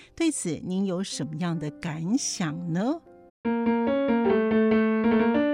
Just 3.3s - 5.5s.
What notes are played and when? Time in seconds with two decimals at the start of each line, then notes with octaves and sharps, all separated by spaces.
3.45 A#3
3.66 A#3
3.87 C#4
4.08 A#3
4.25 G3
4.29 A3
4.51 A3
4.71 A3
5.04 A#3
5.11 A3
5.19 A#3
5.34 D4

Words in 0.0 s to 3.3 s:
对此您有什么样的感想呢？